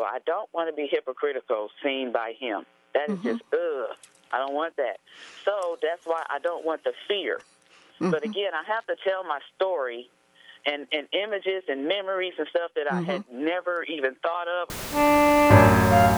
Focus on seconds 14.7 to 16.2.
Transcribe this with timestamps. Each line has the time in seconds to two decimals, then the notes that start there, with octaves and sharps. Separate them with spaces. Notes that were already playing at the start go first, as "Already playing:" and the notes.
14.93 D4
15.50 A1 F#2
15.92 F5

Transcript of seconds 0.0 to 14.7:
I don't want to be hypocritical seen by him. That is mm-hmm. just ugh. I don't want that. So that's why I don't want the fear. Mm-hmm. But again, I have to tell my story and, and images and memories and stuff that mm-hmm. I had never even thought of